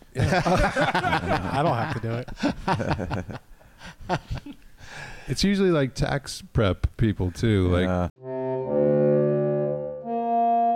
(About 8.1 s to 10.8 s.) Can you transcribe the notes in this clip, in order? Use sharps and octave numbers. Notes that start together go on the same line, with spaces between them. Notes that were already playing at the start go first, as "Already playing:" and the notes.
C3
D2
A#3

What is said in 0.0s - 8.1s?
I don't have to do it. It's usually like tax prep people too, like Yeah.